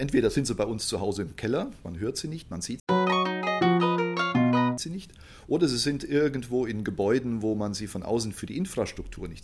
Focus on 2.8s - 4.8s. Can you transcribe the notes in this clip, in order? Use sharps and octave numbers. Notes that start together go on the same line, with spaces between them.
F#3 B4
D#5 A#5
C#6
D#4
G#4 D#5
F3 F#4
B4 D#5 A#5
A#4
C#5 F5
B2 F4
B4 D#5 A#5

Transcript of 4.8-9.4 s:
sie nicht, oder sie sind irgendwo in Gebäuden, wo man sie von außen für die Infrastruktur nicht